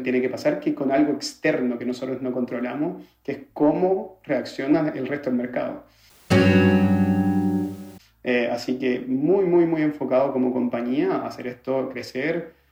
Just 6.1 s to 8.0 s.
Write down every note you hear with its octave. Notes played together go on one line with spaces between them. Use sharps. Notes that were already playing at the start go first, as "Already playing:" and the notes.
G2 F#3 C#4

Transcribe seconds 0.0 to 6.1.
tiene que pasar, que con algo externo que nosotros no controlamos, que es cómo reacciona el resto del mercado.